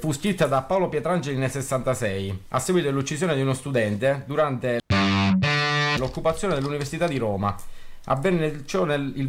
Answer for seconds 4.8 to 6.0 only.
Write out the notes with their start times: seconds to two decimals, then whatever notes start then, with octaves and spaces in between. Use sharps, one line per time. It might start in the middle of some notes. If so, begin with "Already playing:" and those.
4.91 G2
5.43 D3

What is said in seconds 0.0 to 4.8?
fu scritta da Paolo Pietrangeli nel 66 a seguito dell'uccisione di uno studente durante